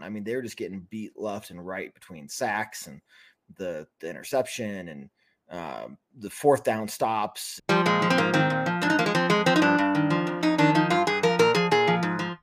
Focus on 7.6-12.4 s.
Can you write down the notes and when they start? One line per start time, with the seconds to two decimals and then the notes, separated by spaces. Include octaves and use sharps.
7.69 F3 G3
7.86 A#2 G#3
8.02 F3
8.10 C4
8.18 G#2 A#3
8.34 D#3 C4
8.50 A#2
8.66 F3
8.82 G#2 D4
8.90 D#4
8.99 F3 A#3
9.06 G#3
9.15 F3 C4
9.30 F2 G#3
9.46 F3 C4
9.56 D#4
9.62 G2 D4
9.78 G2
9.95 D#3
10.10 F3
10.27 F2
10.43 F2 D#4
10.58 D#3 D4
10.75 F3 D#4
10.90 G2 F4
11.07 G2 G#4
11.23 F3 A#4
11.39 A#2 A#4
11.55 F3 G#4
11.71 A#2 G#4
11.87 F3
12.03 G#2
12.19 F3